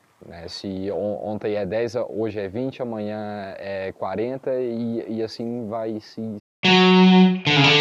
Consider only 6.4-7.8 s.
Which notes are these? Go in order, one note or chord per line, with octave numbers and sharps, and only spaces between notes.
F#3
D3
C#3
D3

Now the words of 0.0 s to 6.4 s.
Né? Se ontem é 10, hoje é 20, amanhã é 40 e, e assim vai se